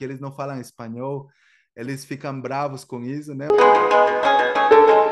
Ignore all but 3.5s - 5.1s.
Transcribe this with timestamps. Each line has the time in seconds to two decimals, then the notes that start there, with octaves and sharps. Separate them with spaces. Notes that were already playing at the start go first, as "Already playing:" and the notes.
Already playing: G#4
3.58 G#3 B3
3.75 F3
3.91 G#3 B3
4.07 B2
4.23 A3 C#4 G#4
4.39 B2
4.55 A3 C#4 G#4
4.71 D3 A4
4.88 F3 G#3 C#4